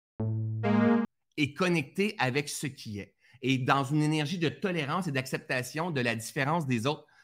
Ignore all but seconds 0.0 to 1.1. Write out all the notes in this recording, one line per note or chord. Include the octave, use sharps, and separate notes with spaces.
A2
G#3 A#3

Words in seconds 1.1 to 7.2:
et connecté avec ce qui est et dans une énergie de tolérance et d'acceptation de la différence des autres